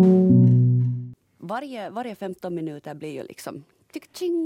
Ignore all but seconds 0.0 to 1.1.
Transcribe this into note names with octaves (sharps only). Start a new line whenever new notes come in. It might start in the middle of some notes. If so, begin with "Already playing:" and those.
Already playing: F#3 A3
B2